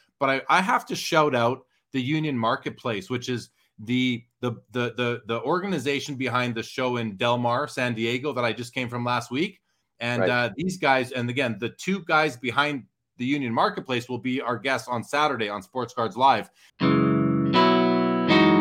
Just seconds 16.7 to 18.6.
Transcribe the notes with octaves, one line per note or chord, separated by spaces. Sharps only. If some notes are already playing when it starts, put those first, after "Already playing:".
F#2 C#3 E3 G#3
B2 F#3 B3 E4
F#2 E3 G#3 D#4 F#4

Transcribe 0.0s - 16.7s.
but I, I have to shout out the Union Marketplace, which is the, the the the the organization behind the show in Del Mar, San Diego, that I just came from last week. And right. uh, these guys, and again, the two guys behind the Union Marketplace will be our guests on Saturday on Sports Cards Live,